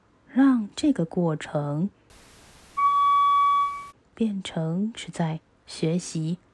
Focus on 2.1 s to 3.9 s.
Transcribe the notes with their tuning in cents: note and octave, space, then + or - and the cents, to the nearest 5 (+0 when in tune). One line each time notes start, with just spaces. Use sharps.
C#6 +40